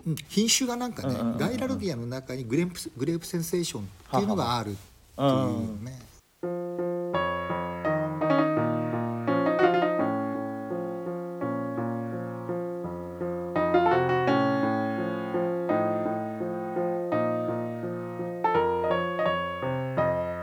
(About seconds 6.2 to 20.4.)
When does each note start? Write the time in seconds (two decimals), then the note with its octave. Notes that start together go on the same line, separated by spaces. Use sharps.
6.43 F3
6.78 F3
7.14 F2 C#5
7.50 F2
7.85 D#3 D#5
8.21 D#3 D#4
8.30 C#4
8.38 D#4
8.57 A#2
8.93 A#2
9.27 F3 C#4
9.46 D#4
9.59 F#4
9.63 F3 F4
9.74 F4
9.82 D#4
9.99 A2 C#4
10.35 A2
10.71 F3
11.06 F3
11.41 A#2 C#4
11.77 A#2
12.12 F3
12.49 F3
12.84 F2
13.21 F3
13.56 F2 D#4
13.74 F4
13.86 A4
13.91 C3 F#4
14.09 F#4
14.27 A2 C#4
14.63 A2
14.98 F3
15.34 F3
15.69 A2 D#4
16.05 A2
16.40 F3
16.76 F3
17.12 A#2 D#4
17.48 A#2
17.83 F3
18.19 F3
18.44 A4
18.55 F2 A#4
18.84 D#5
18.90 F3 C#5
19.19 D#5
19.26 F2 C#5
19.62 C3
19.97 F2 D#5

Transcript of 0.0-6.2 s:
うん品種がなんかね、ガイラルディアの中にグレープグレープセンセーションっていうのがあるというね、